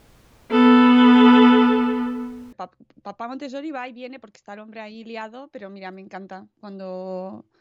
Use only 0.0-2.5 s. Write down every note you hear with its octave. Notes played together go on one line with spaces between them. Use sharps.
B3 A4